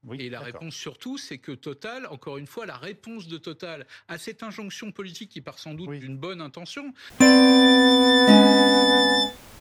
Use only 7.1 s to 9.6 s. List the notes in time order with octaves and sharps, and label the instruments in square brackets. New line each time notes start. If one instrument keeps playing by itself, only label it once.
[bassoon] B3 [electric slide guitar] C4 D5 [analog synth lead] A6
[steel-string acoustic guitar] G#3 C#4 G#5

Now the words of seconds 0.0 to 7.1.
Oui, et la réponse surtout, c'est que Total, encore une fois, la réponse de Total à cette injonction politique qui part sans doute Oui. d'une bonne intention,